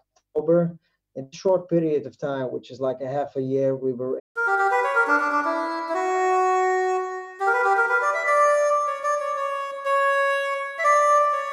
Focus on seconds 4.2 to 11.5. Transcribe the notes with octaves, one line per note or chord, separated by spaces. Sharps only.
A#4
G4
G4
B4
C#5
A#4
D4
D4
D4
E4
E4
F#4
G4
A#4
B4
G4
A#4
B4
D5
E5
D5
C#5
D5
C#5
C#5
C#5
E5
D5
C#5